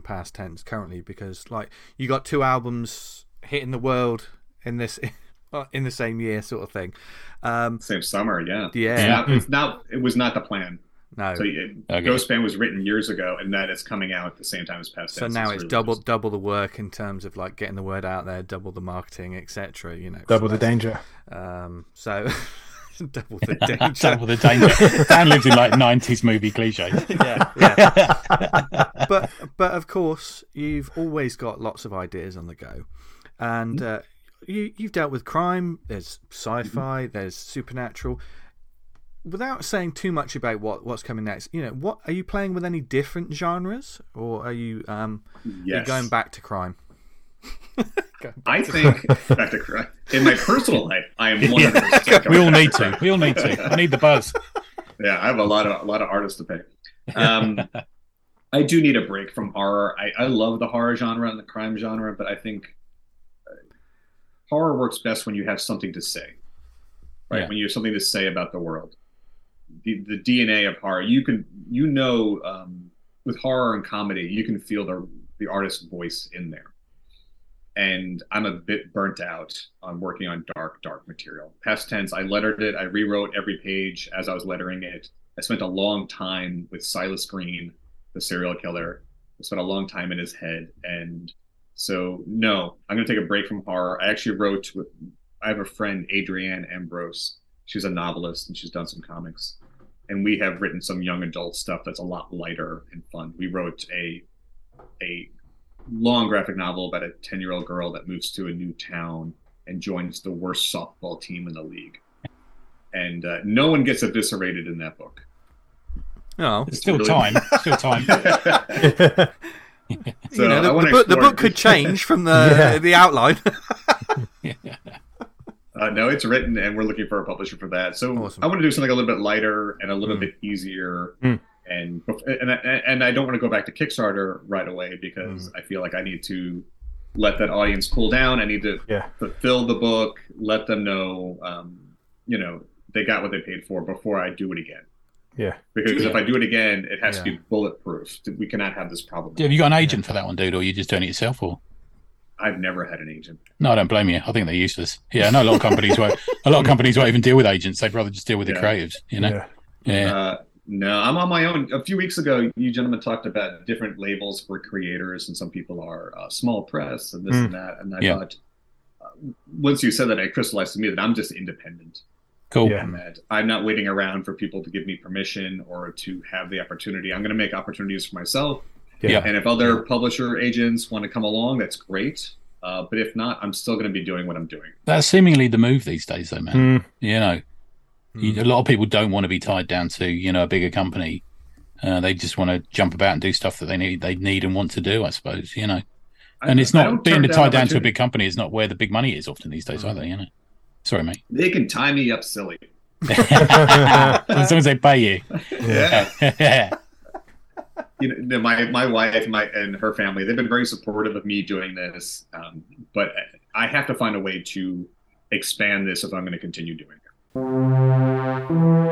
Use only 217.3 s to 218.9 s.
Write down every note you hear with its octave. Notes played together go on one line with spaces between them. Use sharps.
C3
E3